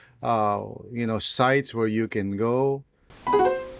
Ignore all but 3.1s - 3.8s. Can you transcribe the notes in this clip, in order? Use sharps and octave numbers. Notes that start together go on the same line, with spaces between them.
B5
G#4
F#4
C5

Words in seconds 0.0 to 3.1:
uh, you know sites where you can go